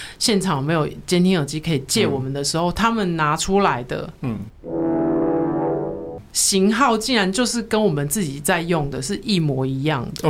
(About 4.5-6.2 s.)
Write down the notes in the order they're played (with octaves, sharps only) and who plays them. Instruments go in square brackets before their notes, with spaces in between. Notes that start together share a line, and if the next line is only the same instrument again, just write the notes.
[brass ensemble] G1 E2